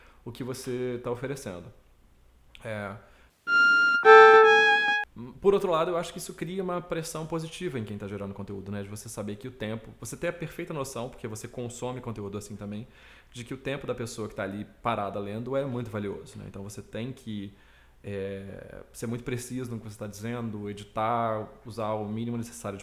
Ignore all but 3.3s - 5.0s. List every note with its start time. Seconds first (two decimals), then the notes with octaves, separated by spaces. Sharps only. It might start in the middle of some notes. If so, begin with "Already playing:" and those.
3.50 F6
4.05 A4 G5
4.45 G#5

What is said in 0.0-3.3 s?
o que você está oferecendo. É.